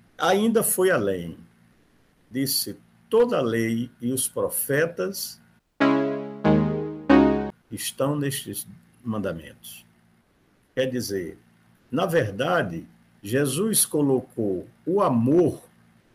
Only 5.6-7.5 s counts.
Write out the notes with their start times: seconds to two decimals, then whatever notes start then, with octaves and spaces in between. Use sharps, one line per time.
5.80 C#3 G#3 C#4 E4
6.44 D#2 D#3 G#3
7.09 C#2 C#3 G#3 D#4 F#4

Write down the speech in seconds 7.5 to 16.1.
estão nestes mandamentos. Quer dizer, na verdade, Jesus colocou o amor